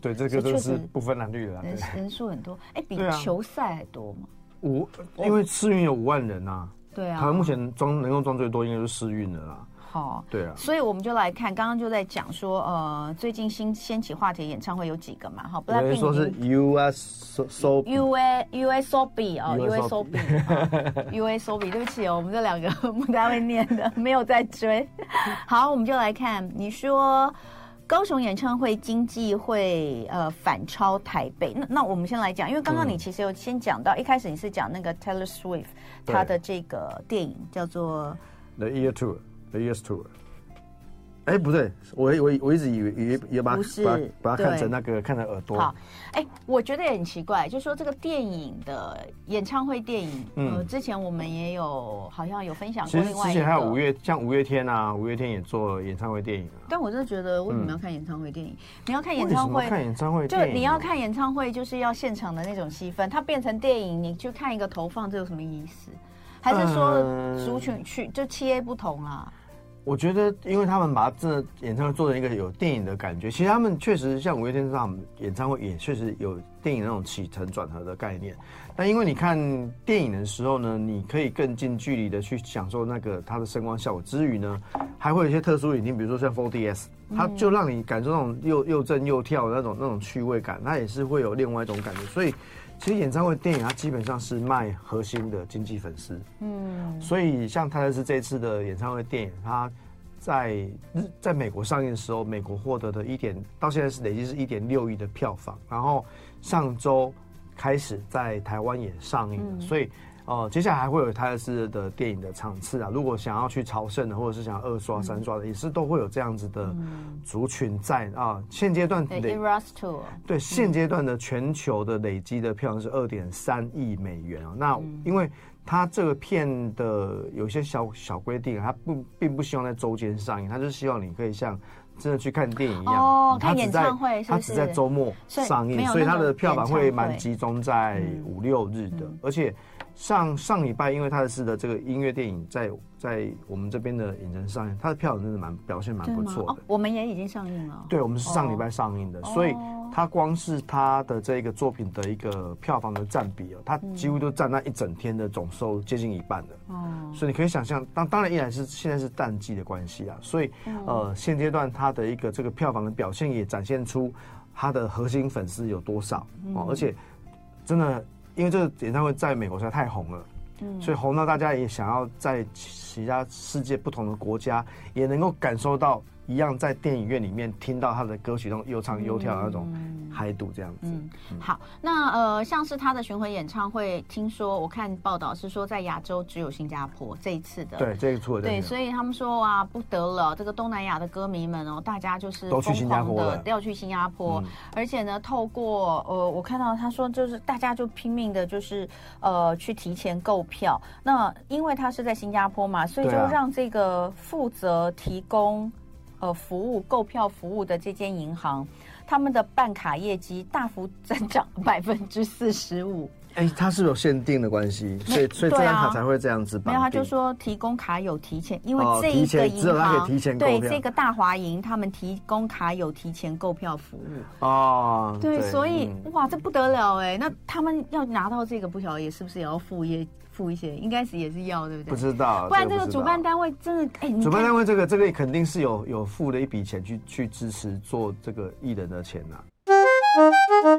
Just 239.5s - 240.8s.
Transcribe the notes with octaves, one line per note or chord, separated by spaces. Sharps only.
G4
C5
G#5
D#4
G5
G#4
D#4